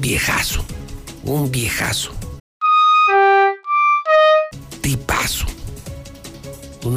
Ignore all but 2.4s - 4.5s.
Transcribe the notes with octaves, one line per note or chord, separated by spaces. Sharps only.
D#6
G4
D6
D#5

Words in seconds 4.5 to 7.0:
tipazo, un